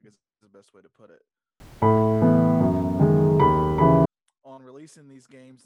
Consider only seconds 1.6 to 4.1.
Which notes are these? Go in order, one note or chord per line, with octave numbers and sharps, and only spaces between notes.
A2 B5
E3 B3
F#2
D#3 G#3
D#2 B5
C#3 E3 B5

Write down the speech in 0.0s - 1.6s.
guess is the best way to put it,